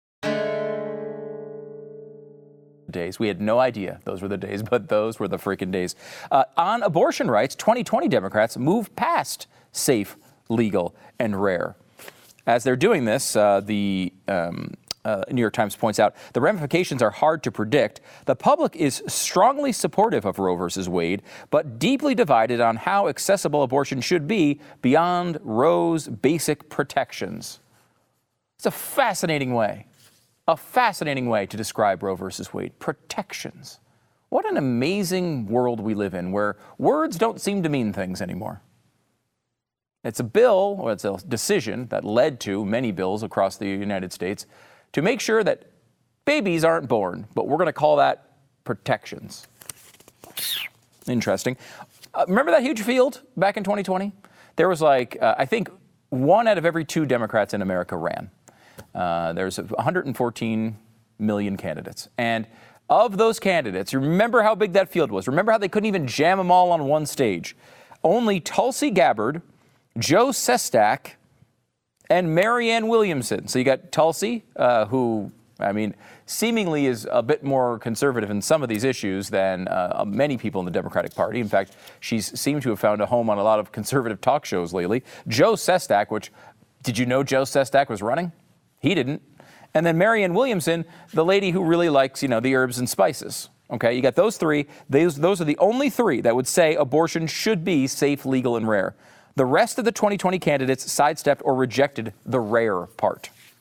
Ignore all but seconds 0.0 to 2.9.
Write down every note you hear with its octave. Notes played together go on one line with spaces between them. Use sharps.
D3 G#3 A3